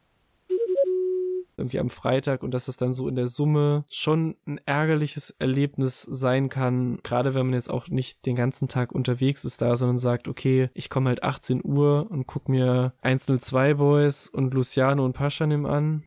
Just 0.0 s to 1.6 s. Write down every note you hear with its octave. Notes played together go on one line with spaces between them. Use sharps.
F#4
A#4
F#4
C#5
F#4